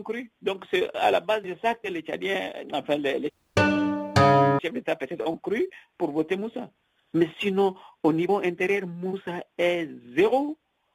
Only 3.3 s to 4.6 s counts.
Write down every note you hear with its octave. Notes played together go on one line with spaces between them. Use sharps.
D4
C#3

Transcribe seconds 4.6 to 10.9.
chefs d'État peut-être ont cru pour voter Moussa. Mais sinon, au niveau intérieur, Moussa est zéro